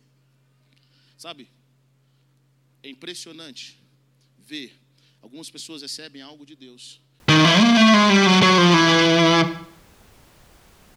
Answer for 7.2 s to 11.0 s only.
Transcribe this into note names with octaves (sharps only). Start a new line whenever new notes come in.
D#3
E3
A#3
A3
G#3
G3
F#3
F#3
F3
E3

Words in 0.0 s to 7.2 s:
Sabe? É impressionante ver algumas pessoas recebem algo de Deus.